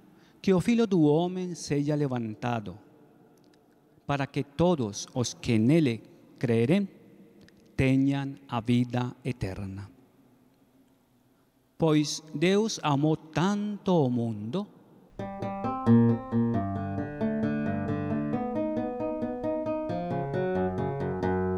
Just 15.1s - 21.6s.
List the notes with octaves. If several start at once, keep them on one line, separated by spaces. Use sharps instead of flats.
G3
G3
C4
A#2
C4
A#2
G2
D3
D3
A3
D3
G2
D3
A3
B3
D#4
B3
D#4
B3
D#4
D#4
F3
C#3
F#3
F#2
C#3
F#2
F#2